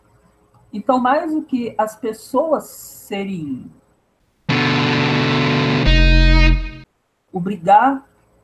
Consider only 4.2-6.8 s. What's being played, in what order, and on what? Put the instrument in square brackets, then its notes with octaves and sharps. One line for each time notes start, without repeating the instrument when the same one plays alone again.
[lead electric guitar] B2 D3
[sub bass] F1 [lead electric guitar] D#4